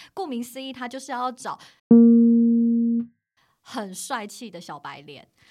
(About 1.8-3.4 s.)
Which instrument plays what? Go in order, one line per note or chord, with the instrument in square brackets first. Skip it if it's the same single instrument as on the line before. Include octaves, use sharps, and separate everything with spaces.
[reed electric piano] A#3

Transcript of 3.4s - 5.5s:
很帅气的小白脸。